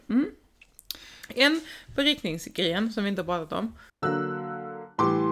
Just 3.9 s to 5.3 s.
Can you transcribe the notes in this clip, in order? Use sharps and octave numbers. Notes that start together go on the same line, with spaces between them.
D3 F#3 A#3 E6 F#6
A2 E3 G3 C6 D6